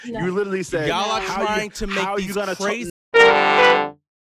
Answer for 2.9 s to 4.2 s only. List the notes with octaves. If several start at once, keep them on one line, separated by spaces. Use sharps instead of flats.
F2 D3 G3 A#4
B4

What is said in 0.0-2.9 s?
No. You literally said Y'all are how trying you- to make how these you gonna crazy